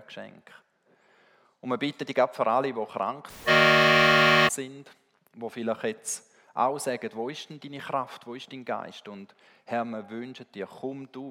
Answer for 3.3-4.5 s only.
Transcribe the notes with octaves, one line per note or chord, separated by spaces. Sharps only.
D#3 A#3 F#4 D5 D#5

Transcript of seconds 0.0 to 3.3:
Geschenk. Und wir bitten dich für alle, die krank